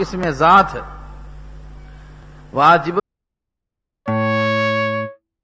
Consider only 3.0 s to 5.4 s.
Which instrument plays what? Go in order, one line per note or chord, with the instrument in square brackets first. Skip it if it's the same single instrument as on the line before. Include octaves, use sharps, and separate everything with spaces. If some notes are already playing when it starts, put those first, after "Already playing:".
[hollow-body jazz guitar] A2 [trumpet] C#5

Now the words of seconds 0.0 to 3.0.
اس میں ذات ہے۔ واجب